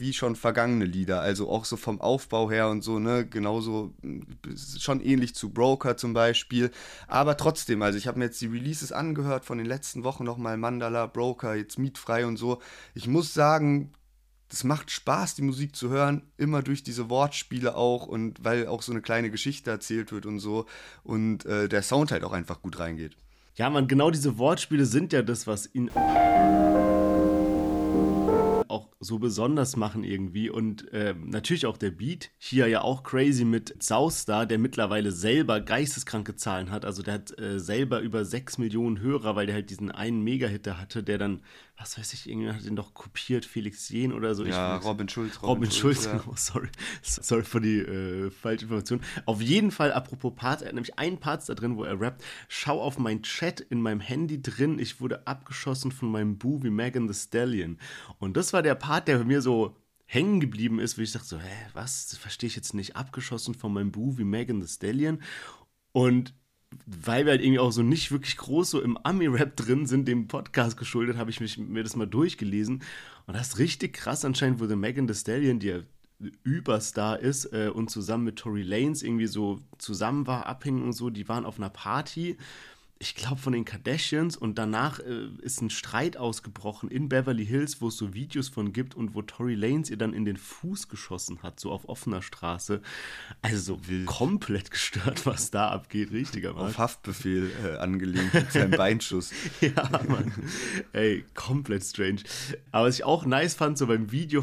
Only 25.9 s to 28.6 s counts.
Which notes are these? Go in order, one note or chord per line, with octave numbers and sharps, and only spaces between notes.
D#2 G5
F5
D#3 G3 F5
D#5
D#2 C5
D#3 G3
D#2
D#3 G3
A4
D#2 A#4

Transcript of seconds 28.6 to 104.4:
auch so besonders machen irgendwie. Und äh, natürlich auch der Beat. Hier ja auch crazy mit Saustar, der mittlerweile selber geisteskranke Zahlen hat. Also der hat äh, selber über 6 Millionen Hörer, weil der halt diesen einen Mega-Hitter hatte, der dann, was weiß ich, irgendjemand hat den doch kopiert, Felix Jen oder so. Ja, ich, Robin Schulz. Robin, Robin Schulz, Schulz ja. oh, sorry. Sorry für die äh, falsche Information. Auf jeden Fall, apropos Parts, er hat nämlich einen Part da drin, wo er rappt. Schau auf mein Chat in meinem Handy drin. Ich wurde abgeschossen von meinem Boo wie Megan the Stallion. Und das war der Part, der bei mir so hängen geblieben ist, wo ich dachte so, hä, was, das verstehe ich jetzt nicht, abgeschossen von meinem Boo wie Megan the Stallion. Und weil wir halt irgendwie auch so nicht wirklich groß so im Ami-Rap drin sind, dem Podcast geschuldet, habe ich mich, mir das mal durchgelesen. Und das ist richtig krass. Anscheinend wurde Megan Thee Stallion, die ja Überstar ist äh, und zusammen mit Tory Lanez irgendwie so zusammen war, abhängen und so, die waren auf einer Party ich glaube, von den Kardashians und danach äh, ist ein Streit ausgebrochen in Beverly Hills, wo es so Videos von gibt und wo Tory Lanez ihr dann in den Fuß geschossen hat, so auf offener Straße. Also so Wild. komplett gestört, was da abgeht, richtiger Mann. Auf Haftbefehl äh, angelehnt mit seinem Beinschuss. ja, Mann. Ey, komplett strange. Aber was ich auch nice fand, so beim Video